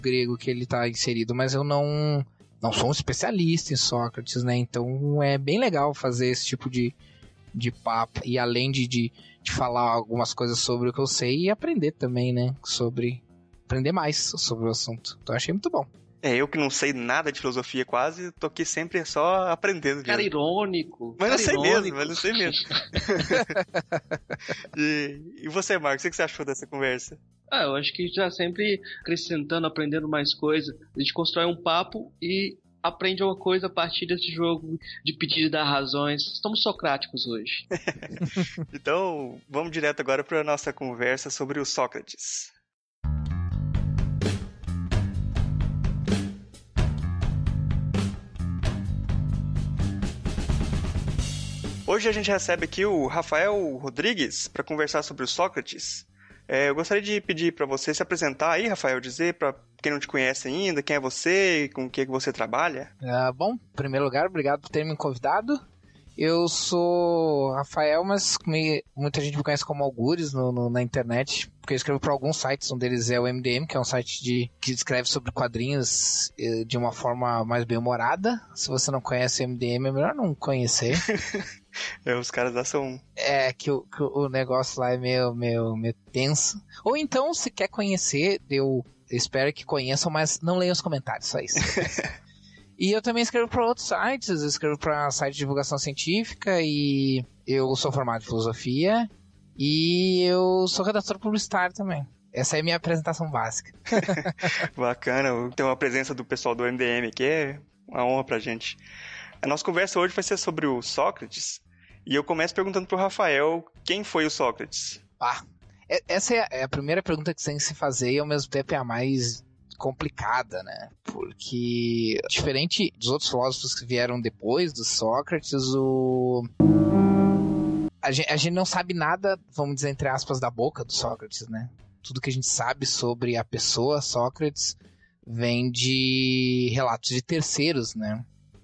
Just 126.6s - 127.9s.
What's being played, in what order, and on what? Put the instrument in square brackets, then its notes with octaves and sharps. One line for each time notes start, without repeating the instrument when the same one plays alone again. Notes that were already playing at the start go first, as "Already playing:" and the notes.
Already playing: [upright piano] G#1 G#2 E3
[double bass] G3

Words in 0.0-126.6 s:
grego que ele está inserido, mas eu não, não sou um especialista em Sócrates, né? Então é bem legal fazer esse tipo de, de papo. E além de, de, de falar algumas coisas sobre o que eu sei e aprender também, né? Sobre. Aprender mais sobre o assunto. Então achei muito bom. É, eu que não sei nada de filosofia quase, tô aqui sempre só aprendendo. Cara mesmo. irônico. Mas cara eu sei irônico. mesmo, mas eu sei mesmo. e, e você, Marcos, o que você achou dessa conversa? Ah, eu acho que já sempre acrescentando, aprendendo mais coisas. A gente constrói um papo e aprende uma coisa a partir desse jogo de pedir e dar razões. Estamos socráticos hoje. então, vamos direto agora para a nossa conversa sobre o Sócrates. Hoje a gente recebe aqui o Rafael Rodrigues para conversar sobre o Sócrates. É, eu gostaria de pedir para você se apresentar aí, Rafael, dizer para quem não te conhece ainda, quem é você e com o que você trabalha. Ah, bom, em primeiro lugar, obrigado por ter me convidado. Eu sou Rafael, mas me, muita gente me conhece como Algures no, no, na internet, porque eu escrevo para alguns sites, um deles é o MDM, que é um site de, que escreve sobre quadrinhos eh, de uma forma mais bem-humorada. Se você não conhece o MDM, é melhor não conhecer. é, os caras lá são... É, que o, que o negócio lá é meio, meio, meio tenso. Ou então, se quer conhecer, eu espero que conheçam, mas não leiam os comentários, só isso. E eu também escrevo para outros sites, eu escrevo para site de divulgação científica e eu sou formado em filosofia e eu sou redator publicitário também. Essa é a minha apresentação básica. Bacana, ter uma presença do pessoal do MDM aqui é uma honra pra gente. A nossa conversa hoje vai ser sobre o Sócrates e eu começo perguntando pro Rafael quem foi o Sócrates. Ah, essa é a primeira pergunta que você tem que se fazer e ao mesmo tempo é a mais complicada, né? Porque, diferente dos outros filósofos que vieram depois do Sócrates, o...